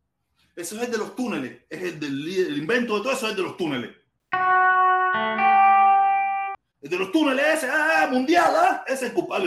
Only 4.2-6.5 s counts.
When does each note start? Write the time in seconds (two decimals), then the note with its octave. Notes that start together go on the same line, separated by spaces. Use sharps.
4.33 F#4
5.14 A3
5.38 G4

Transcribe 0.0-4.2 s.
Eso es de los túneles. Es el del el invento de todo eso, es de los túneles.